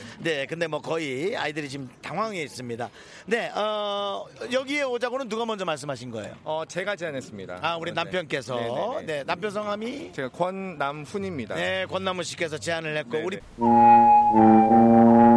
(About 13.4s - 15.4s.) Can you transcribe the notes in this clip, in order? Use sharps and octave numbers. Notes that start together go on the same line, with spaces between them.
A#2 A#5
G#5
A2 G5 A5
A#2 G5
A#5
G#5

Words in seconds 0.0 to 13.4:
네, 근데 뭐 거의 아이들이 지금 당황해 있습니다. 네, 어, 여기에 오자고는 누가 먼저 말씀하신 거예요? 어, 제가 제안했습니다. 아, 우리 네. 남편께서. 네네네. 네, 남편 성함이? 제가 권남훈입니다. 네, 권나무 씨께서 제안을 했고, 우리 네네.